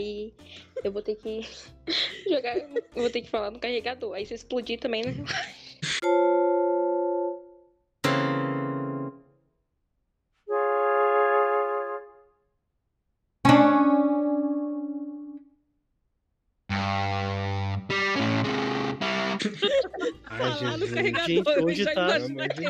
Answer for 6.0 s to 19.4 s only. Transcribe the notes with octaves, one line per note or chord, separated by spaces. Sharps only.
F4 C5 C#5 A5
C#3 E3 A#3 C4 A4
F4 G#4 C#5
C#4 D4
G2
G3
A2 C#4
C3 G#3
G3 E4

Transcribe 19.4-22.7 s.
Ai, Falar no carregador, Gente, hoje já tá- de.